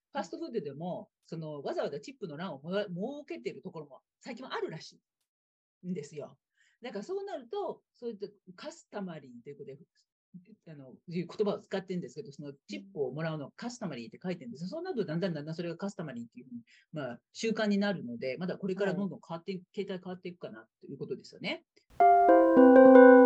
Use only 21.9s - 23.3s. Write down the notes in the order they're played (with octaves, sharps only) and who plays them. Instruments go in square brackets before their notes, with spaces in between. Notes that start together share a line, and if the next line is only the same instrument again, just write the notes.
[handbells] G4 F5
E4 C5
C4 B4
C5
C4
B4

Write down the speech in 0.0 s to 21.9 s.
ファストフードでも、そのわざわざチップの欄を設けてるところも最近はあるらしいんですよ。だからそうなると、そういったカスタマリーということで、あのいう言葉を使ってるんですけど、そのチップをもらうのをカスタマリーって書いてるんですよ。そうなるとだんだんだんだんそれがカスタマリーっていうふうに、まあ、習慣になるので、まだこれからどんどん変わっていく、携帯変わっていくかなということですよね。